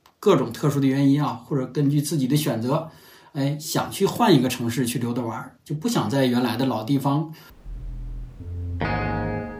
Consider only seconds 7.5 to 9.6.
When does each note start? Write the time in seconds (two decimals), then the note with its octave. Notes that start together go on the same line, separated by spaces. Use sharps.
7.65 E1
7.78 E1
8.40 F2
8.81 A1 D#2 G#2 G#3